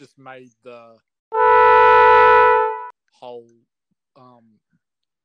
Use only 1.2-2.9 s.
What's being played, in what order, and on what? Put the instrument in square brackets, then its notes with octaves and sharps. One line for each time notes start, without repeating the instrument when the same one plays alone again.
[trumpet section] A4 B4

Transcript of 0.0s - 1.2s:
just made the